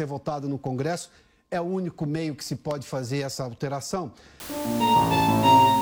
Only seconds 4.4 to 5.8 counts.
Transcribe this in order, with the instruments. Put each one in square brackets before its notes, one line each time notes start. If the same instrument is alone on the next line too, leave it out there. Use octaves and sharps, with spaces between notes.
[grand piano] D4
A#2
[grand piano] A3 [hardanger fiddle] A#5
[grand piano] A1
[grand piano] A1 [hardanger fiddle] A5
[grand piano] A2
[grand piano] C3 [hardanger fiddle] A#5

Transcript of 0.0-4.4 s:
votado no Congresso, é o único meio que se pode fazer essa alteração